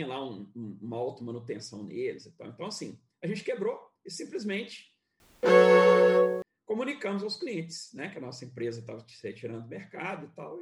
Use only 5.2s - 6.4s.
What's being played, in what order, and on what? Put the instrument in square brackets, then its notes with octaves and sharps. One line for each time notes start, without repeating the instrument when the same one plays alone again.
[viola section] F#3 A4 C#5 [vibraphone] B4